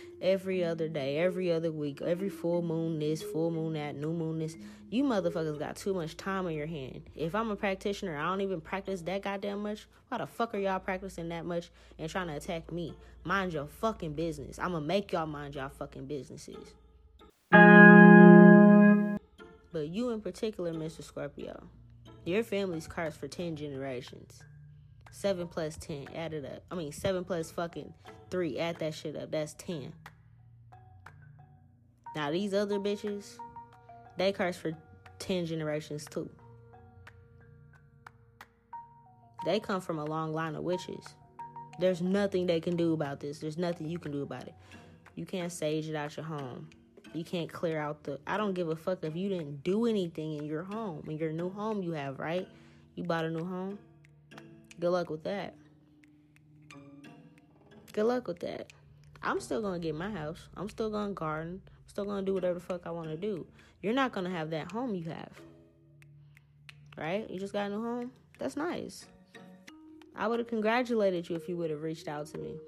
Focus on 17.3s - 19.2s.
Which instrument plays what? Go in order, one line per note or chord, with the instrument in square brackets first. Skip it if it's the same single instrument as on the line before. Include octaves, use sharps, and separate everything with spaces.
[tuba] F3 [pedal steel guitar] G#3 G#4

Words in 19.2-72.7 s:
But you in particular, Mr. Scorpio, your family's cursed for 10 generations. Seven plus ten, add it up. I mean, seven plus fucking three, add that shit up. That's ten. Now these other bitches, they curse for ten generations too. They come from a long line of witches. There's nothing they can do about this. There's nothing you can do about it. You can't sage it out your home. You can't clear out the. I don't give a fuck if you didn't do anything in your home, in your new home you have, right? You bought a new home Good luck with that. Good luck with that. I'm still gonna get my house. I'm still gonna garden. I'm still gonna do whatever the fuck I wanna do. You're not gonna have that home you have. Right? You just got a new home? That's nice. I would have congratulated you if you would have reached out to me.